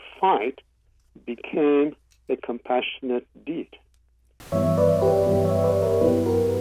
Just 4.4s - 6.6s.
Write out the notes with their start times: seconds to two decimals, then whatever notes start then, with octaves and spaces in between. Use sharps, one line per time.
4.52 G2 E3 G3 B3 C#5 E5
4.78 B4 D5
5.02 G4 B4
5.26 G2 E3 G3 B3 G4
5.45 C#5 E5
5.64 B4 D5
5.82 A#4 C#5
6.01 G2 F#3 B3 E4 G4 B4
6.26 F#4 A#4